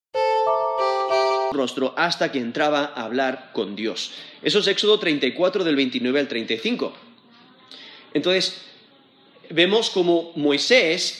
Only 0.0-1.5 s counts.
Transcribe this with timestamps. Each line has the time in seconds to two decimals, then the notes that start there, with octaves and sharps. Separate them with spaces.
0.15 A4 C5
0.46 E5 A#5 D6
0.78 G4 C5
1.10 G4 E5 A#5 D6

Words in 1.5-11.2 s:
rostro hasta que entraba a hablar con Dios. Eso es Éxodo 34 del 29 al 35. Entonces, vemos como Moisés